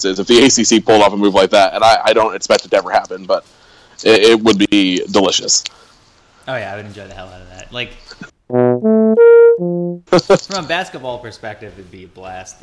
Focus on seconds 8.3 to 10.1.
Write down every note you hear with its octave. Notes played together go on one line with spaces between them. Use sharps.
B2
A3
A#4
F3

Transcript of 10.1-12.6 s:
from a basketball perspective, it'd be a blast